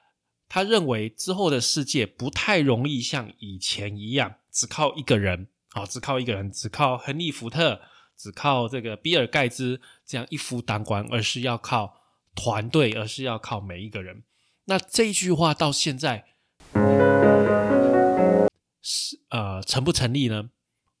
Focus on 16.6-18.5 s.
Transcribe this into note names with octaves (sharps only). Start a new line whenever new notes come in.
G#2 C#3
B4
G#3
G#3
B2 C#4
F#4
G#2 F#3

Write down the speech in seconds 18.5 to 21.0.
是呃成不成立呢？